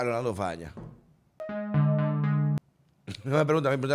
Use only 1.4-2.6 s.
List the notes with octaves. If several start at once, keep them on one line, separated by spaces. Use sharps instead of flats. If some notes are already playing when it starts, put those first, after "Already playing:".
Already playing: D#5
G#3
D3
D3
G#3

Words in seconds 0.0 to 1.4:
Leonardo Faña.